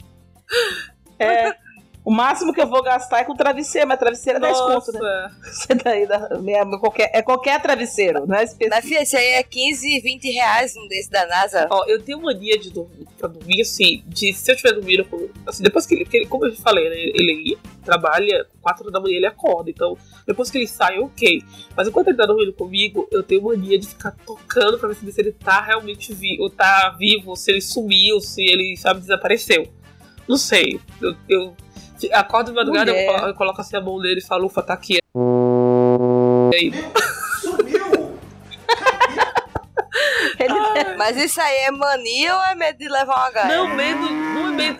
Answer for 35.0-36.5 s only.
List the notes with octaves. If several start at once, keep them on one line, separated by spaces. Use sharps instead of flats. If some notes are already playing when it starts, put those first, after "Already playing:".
B2
B2